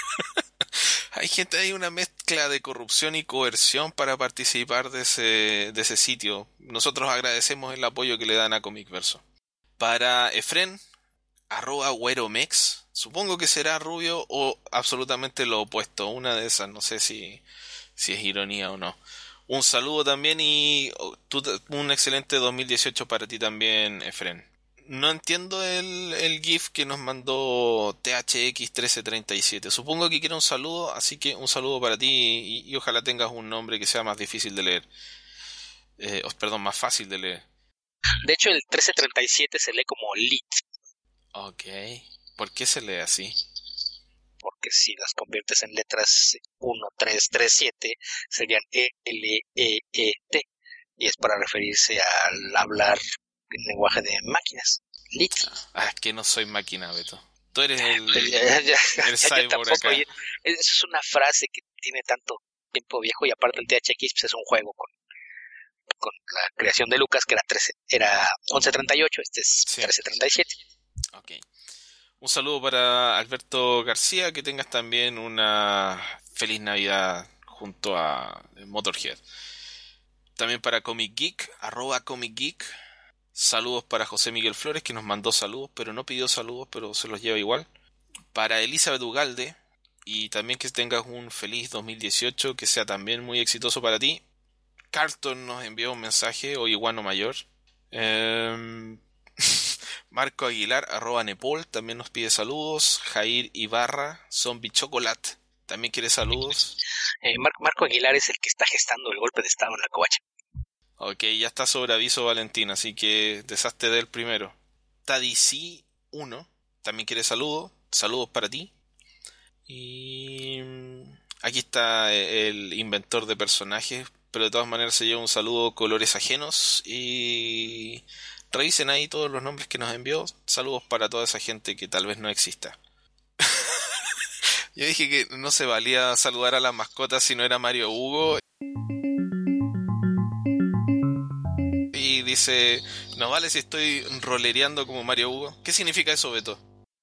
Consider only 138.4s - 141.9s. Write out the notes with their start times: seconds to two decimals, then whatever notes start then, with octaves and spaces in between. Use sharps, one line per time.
138.61 C#4
138.76 A2
138.90 C#4
139.04 C#4
139.18 F#3
139.32 F#3
139.47 C#4
139.60 A2
139.74 F#3
139.88 A2
140.03 F#3
140.17 A2
140.32 A2
140.46 C#4
140.60 F#3
140.74 A2
140.88 C#4
141.03 C#3
141.16 C#3
141.31 C#3
141.45 F2
141.58 C#4
141.73 C#4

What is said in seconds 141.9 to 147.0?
y dice, no vale si estoy rolereando como Mario Hugo. ¿Qué significa eso, Beto?